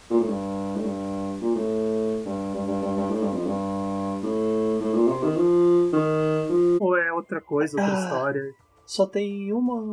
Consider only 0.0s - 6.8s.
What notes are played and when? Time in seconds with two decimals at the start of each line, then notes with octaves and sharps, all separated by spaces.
0.10 A#2
0.20 A2
0.29 G2
0.76 A2
0.85 G2
1.41 A#2
1.55 A2
2.25 G2
2.54 G2
2.68 G2
2.82 G2
2.97 G2
3.10 A2
3.22 G2
3.33 F2
3.46 G2
4.23 A2
4.80 A2
4.94 A#2
5.08 C3
5.23 D#3
5.36 F3
5.93 D#3
6.49 F3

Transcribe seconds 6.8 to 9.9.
ou é outra coisa, outra Ah. história? Só tem uma,